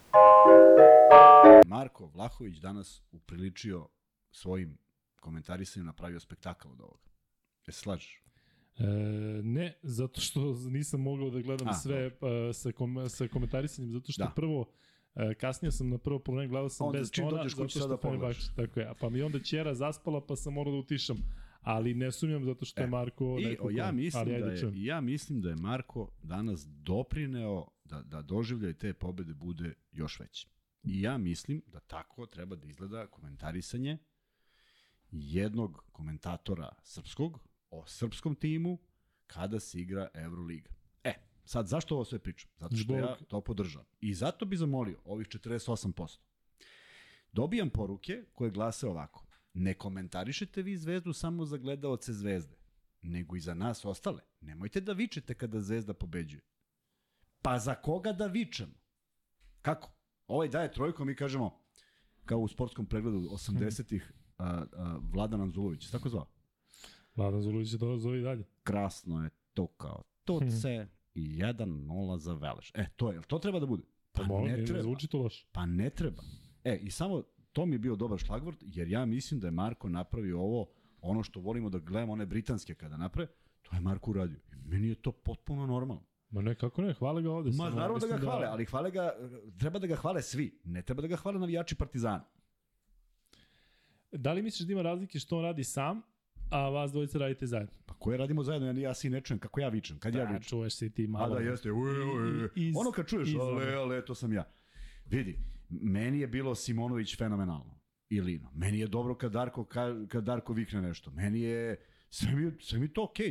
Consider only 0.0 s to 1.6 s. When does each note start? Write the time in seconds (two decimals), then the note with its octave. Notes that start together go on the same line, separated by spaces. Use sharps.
0.13 C5 D#5 G#5 C6
0.45 E4 G4 C5 D#5
0.77 A#4 D#5 F#5
1.10 A4 D5 F#5 A#5 D6
1.43 D#4 G#4 C#5 E5 A5